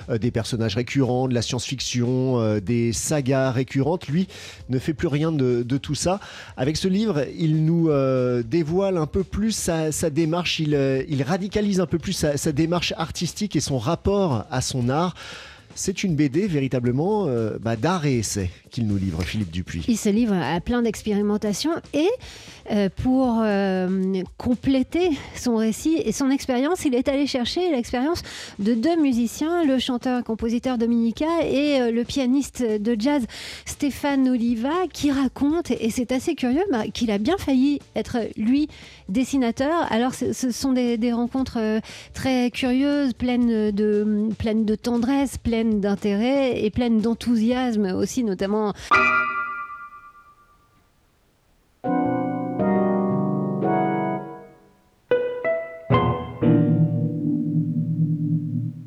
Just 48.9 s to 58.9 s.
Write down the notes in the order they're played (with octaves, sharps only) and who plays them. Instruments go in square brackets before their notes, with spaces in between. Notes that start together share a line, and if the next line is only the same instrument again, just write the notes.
[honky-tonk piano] D6 D#6 F6 B6 D7 D#7
[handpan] F3 C4 D4 B4 C5 F#5
B2
G3 F#4 A#4 D#5 F5
G4
B2 D3 F3
E4 G#4 A#4 C#5 F#5
[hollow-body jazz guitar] B4
E5
B1 E2 A#2 B3 A5 C6
[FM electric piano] A#2 D#3 E3 A#3 B3 D4